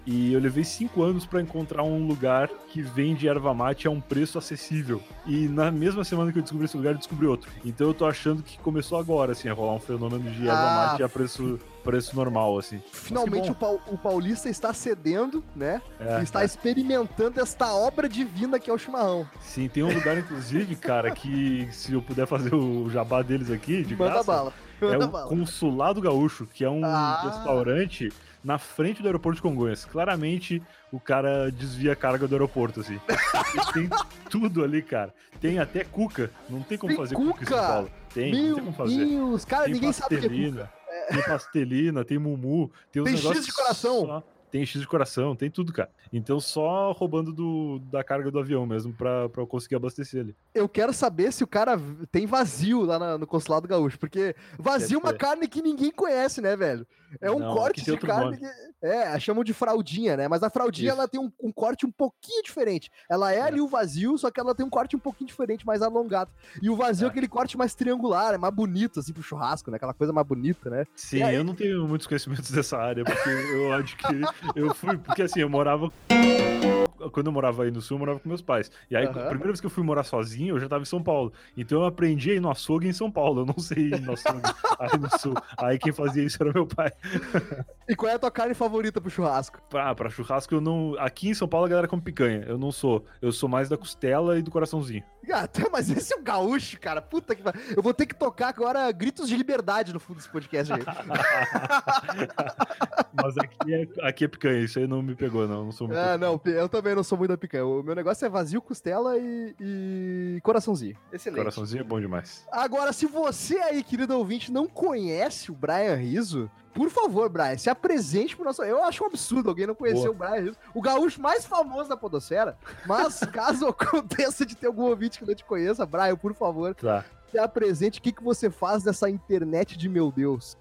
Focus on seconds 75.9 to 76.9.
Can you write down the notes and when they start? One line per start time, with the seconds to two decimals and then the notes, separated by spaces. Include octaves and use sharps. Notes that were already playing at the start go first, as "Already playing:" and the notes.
76.10 A#3
76.23 C#5
76.38 A#2
76.62 G2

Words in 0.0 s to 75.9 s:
E eu levei cinco anos pra encontrar um lugar que vende erva mate a um preço acessível. E na mesma semana que eu descobri esse lugar, eu descobri outro. Então eu tô achando que começou agora, assim, a rolar um fenômeno de erva Ah. mate a preço, preço normal, assim. Finalmente o, o paulista está cedendo, né? É, está experimentando esta obra divina que é o chimarrão. Sim, tem um lugar, inclusive, cara, que se eu puder fazer o jabá deles aqui, de Manda graça, bala. é Manda o bala. Consulado Gaúcho, que é um Ah. restaurante na frente do aeroporto de Congonhas. Claramente, o cara desvia a carga do aeroporto, assim. E tem tudo ali, cara. Tem até cuca. Não tem como Tem fazer cuca em São cuca? Paulo. Tem, Meu tem como fazer. Deus, cara, Tem ninguém sabe o que é pastelina, cuca. tem pastelina, tem mumu, tem, Tem X negócios de coração. só- Tem X de coração, tem tudo, cara. Então só roubando do, da carga do avião mesmo pra, pra eu conseguir abastecer ali. Eu quero saber se o cara tem vazio lá na- no consulado gaúcho, porque vazio é uma carne que ninguém conhece, né, velho? É um Não, corte de carne que... É, chamam de fraldinha, né? Mas a fraldinha, Isso. ela tem um, um corte um pouquinho diferente. Ela é, É. ali o vazio, só que ela tem um corte um pouquinho diferente, mais alongado. E o vazio é É. aquele corte mais triangular, é mais bonito, assim, pro churrasco, né? Aquela coisa mais bonita, né? Sim, aí- eu não tenho muitos conhecimentos dessa área, porque eu adquiri. Eu fui, porque assim, eu morava.